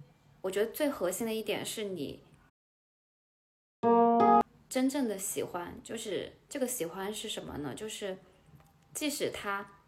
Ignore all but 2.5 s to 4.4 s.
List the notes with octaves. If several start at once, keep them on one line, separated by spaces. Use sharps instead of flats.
A#3
G#4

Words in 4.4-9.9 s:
真正的喜欢，就是这个喜欢是什么呢？就是即使他